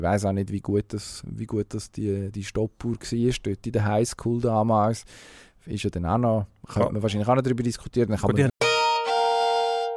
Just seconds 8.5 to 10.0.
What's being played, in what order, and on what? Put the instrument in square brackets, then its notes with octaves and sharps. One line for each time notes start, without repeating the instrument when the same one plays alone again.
[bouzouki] A#4 [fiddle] D#5
[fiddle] F5 G5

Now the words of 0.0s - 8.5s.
weiß auch nicht, wie gut das, wie gut das die, die Stoppuhr war, dort in der Highschool damals. Ist ja dann auch noch, könnte Ja. man wahrscheinlich auch noch darüber diskutieren, dann kann Gut, man